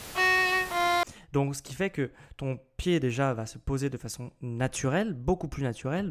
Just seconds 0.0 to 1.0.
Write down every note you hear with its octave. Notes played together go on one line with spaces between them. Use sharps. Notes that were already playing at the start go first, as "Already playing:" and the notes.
F#4
F4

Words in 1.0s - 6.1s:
donc ce qui fait que ton pied déjà va se poser de façon naturelle, beaucoup plus naturelle.